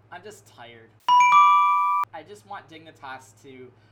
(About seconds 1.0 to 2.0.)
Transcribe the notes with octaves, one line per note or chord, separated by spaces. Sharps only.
B5
D7
D6